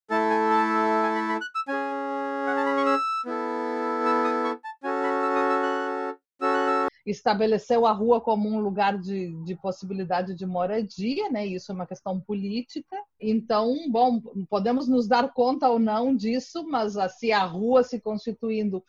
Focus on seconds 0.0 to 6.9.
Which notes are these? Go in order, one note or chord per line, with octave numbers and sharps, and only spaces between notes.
A3 E4 A4 A5
G#5
A5
G#5
B5
B5
F#6
E6
C#4 G#4 G#5
F#5
A5
B5
C#6
E6
B3 E4 A4
E6
D#6
C#6
A5
C#4 F#4 A4 G#5
B5
E6
D#6
E6
F#6
C#4 F#4 A4 E6
F#6
E6